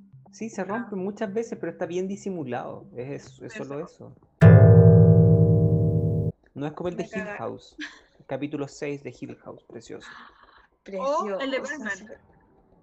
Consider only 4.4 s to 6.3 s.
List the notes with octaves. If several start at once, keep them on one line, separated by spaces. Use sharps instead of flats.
D#1 G#2 E3 A6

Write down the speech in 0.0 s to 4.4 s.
Sí, se rompe muchas veces, pero está bien disimulado. Es, es solo eso.